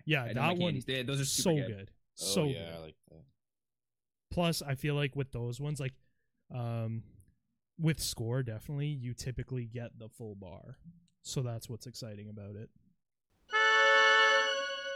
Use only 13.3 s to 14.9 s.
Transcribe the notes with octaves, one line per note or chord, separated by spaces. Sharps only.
A4 C#5 F#6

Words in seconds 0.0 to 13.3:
Yeah, I that one. They- those are so good. good. Oh, So yeah, I like that. Plus, I feel like with those ones, like um, with Skor, definitely you typically get the full bar. So that's what's exciting about it.